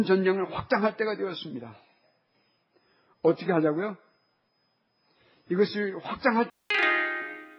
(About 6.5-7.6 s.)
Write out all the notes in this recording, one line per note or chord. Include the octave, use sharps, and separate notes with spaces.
D#4 F4 G4 G#4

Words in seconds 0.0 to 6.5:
전쟁을 확장할 때가 되었습니다. 어떻게 하자고요? 이것을 확장할